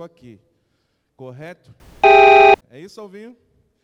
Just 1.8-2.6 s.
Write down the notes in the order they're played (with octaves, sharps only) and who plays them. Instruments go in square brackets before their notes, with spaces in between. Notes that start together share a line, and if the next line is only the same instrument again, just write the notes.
[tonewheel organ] G4 G#4 E5 G5 D#6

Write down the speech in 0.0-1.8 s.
aqui. Correto?